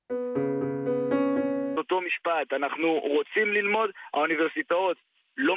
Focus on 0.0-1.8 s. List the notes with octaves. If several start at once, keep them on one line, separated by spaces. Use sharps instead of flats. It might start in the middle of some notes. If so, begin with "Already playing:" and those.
B3
C#3
C#3
B3
C#4
C#4